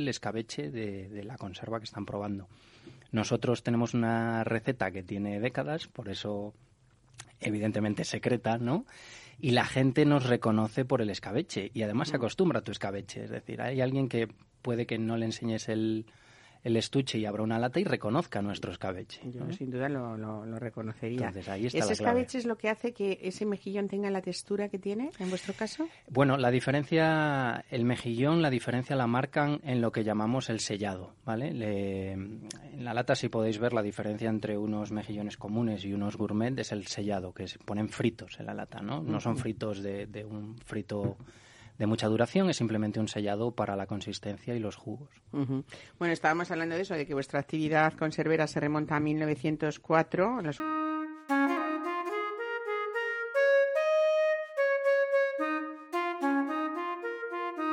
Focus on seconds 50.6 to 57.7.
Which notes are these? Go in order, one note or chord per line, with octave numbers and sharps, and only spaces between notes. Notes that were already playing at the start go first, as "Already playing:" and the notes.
Already playing: D#4
C#4
F4
D#4
F4
F4
G#4
A#4
G#4
A#4
C#5
D#5
C#5
C#5
C#5
D#4
F4
C#4
D#4
F4
A#4
F4
D#4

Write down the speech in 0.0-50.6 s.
el escabeche de, de la conserva que están probando. Nosotros tenemos una receta que tiene décadas, por eso evidentemente secreta, ¿no? Y la gente nos reconoce por el escabeche y además se acostumbra a tu escabeche. Es decir, hay alguien que puede que no le enseñes el, el estuche y abra una lata y reconozca nuestro escabeche. Yo ¿no? sin duda lo, lo, lo reconocería. Entonces, ahí está ¿Ese la clave. escabeche es lo que hace que ese mejillón tenga la textura que tiene, en vuestro caso? Bueno, la diferencia, el mejillón, la diferencia la marcan en lo que llamamos el sellado, ¿vale? Le- en la lata si podéis ver la diferencia entre unos mejillones comunes y unos gourmet es el sellado, que se ponen fritos en la lata, ¿no? No son fritos de, de un frito de mucha duración, es simplemente un sellado para la consistencia y los jugos. Bueno, estábamos hablando de eso, de que vuestra actividad conservera se remonta a 1904, los